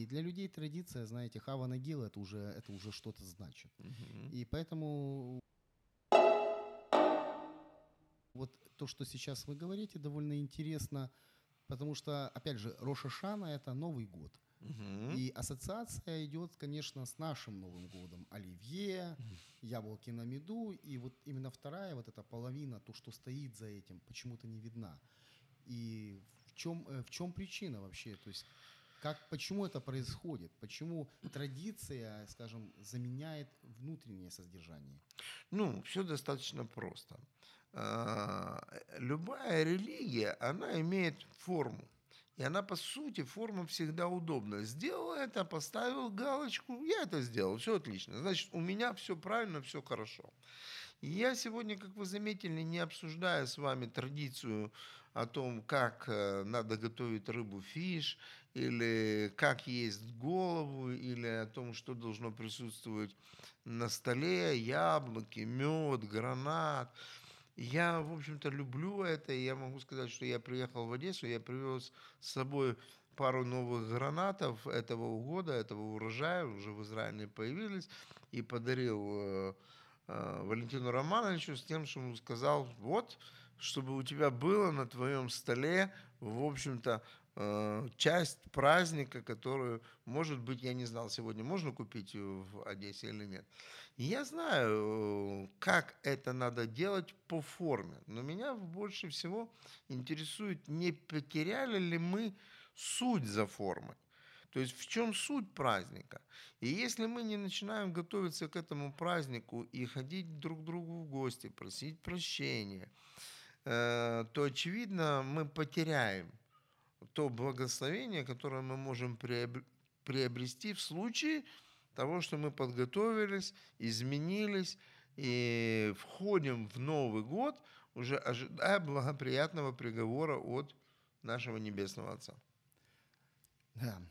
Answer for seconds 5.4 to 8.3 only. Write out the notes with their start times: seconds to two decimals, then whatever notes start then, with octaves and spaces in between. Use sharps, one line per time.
6.12 G#4 E5
6.93 D#3 D4 D#4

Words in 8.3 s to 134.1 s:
вот то, что сейчас вы говорите, довольно интересно, потому что, опять же, Роша Шана это Новый год. Мгм. И ассоциация идет, конечно, с нашим Новым годом. Оливье, яблоки на меду. И вот именно вторая, вот эта половина, то, что стоит за этим, почему-то не видна. И в чем, э, в чем причина вообще? То есть как, почему это происходит? Почему традиция, скажем, заменяет внутреннее содержание? Ну, все достаточно просто. А, Любая религия, она имеет форму. И она, по сути, форма всегда удобна. Сделал это, поставил галочку, я это сделал, все отлично. Значит, у меня все правильно, все хорошо. Я сегодня, как вы заметили, не обсуждаю с вами традицию о том, как э, надо готовить рыбу фиш, или как есть голову, или о том, что должно присутствовать на столе, яблоки, мед, гранат. Я, в общем-то, люблю это, и я могу сказать, что я приехал в Одессу, я привез с собой пару новых гранатов этого года, этого урожая, уже в Израиле появились, и подарил э, э, Валентину Романовичу с тем, что он сказал, вот, чтобы у тебя было на твоем столе, в общем-то, часть праздника, которую, может быть, я не знал, сегодня можно купить в Одессе или нет. Я знаю, э, как это надо делать по форме, но меня больше всего интересует, не потеряли ли мы суть за формой. То есть в чем суть праздника? И если мы не начинаем готовиться к этому празднику и ходить друг к другу в гости, просить прощения, э, то, очевидно, мы потеряем то благословение, которое мы можем приоб- приобрести в случае того, что мы подготовились, изменились и входим в Новый год, уже ожидая благоприятного приговора от нашего Небесного Отца. Да,